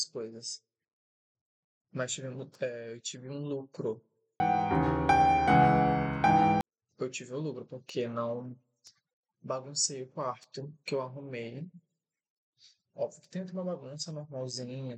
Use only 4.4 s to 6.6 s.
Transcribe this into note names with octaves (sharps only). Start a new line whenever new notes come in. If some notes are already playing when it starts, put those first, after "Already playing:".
Already playing: G#2 E3 F#5 G5
D#2 C#3 E3
G5
C#2 C#3 E3 F#5
G#2 E3 G5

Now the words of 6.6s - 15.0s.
Eu tive um lucro porque não baguncei o quarto que eu arrumei. Óbvio que tem uma bagunça normalzinha,